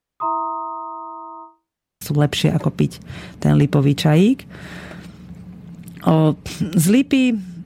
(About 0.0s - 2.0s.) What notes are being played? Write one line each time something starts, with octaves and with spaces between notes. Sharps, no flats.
E4 E5 A#5 C6 D#6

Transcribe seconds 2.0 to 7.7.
sú lepšie ako piť ten lipový čajík. Z lipy